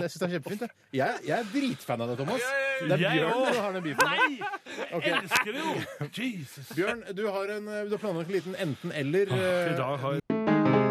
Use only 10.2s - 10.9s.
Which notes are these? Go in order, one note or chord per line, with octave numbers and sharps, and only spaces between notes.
A3
D#3 G#3 G#4
C3
G#3 G#4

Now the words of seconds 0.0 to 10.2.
Jeg synes det er kjempefint. det. Jeg, jeg er dritfan av det, Thomas. Det er Jeg Bjørn du som har den beefen. Nei! Ok. Jeg elsker det jo! Jesus. Bjørn, du har, en, du har planlagt en liten enten-eller I eh, dag har, i